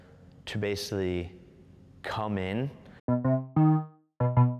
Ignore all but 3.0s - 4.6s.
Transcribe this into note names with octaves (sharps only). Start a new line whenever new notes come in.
B2
C3
D#3
B2
B2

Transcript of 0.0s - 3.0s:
to basically come in